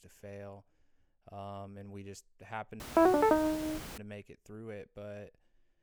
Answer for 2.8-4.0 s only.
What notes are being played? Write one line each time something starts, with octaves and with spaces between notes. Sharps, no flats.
E4
F#4
D4
A4
D#4